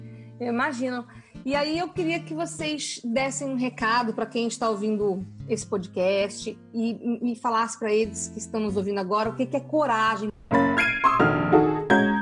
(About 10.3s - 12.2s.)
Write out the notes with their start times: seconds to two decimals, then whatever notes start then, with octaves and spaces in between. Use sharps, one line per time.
10.51 F#1 A#3 C#4 B5 A6
10.77 F6 G#6 C7 D7 D#7
11.04 C6 C#6 D#6 E6
11.19 F1 A#1 D#3 F#4 A4 F6
11.51 D#3 D#4 F#4 G#4 A4
11.90 G#3 C#4 F#4 A#5 G6 G#6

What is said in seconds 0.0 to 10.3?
Eu imagino. E aí eu queria que vocês dessem um recado para quem está ouvindo esse podcast e me falasse para eles que estão nos ouvindo agora o que, que é coragem